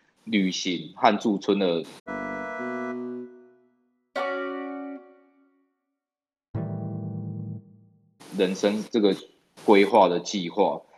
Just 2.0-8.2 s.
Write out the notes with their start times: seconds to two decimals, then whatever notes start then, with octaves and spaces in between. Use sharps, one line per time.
2.07 G1 A#3 B4 E5
2.59 B2
4.16 C#4 F#4 A4 D5
6.55 A2 D#3 E3 G3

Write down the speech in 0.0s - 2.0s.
旅行和驻村的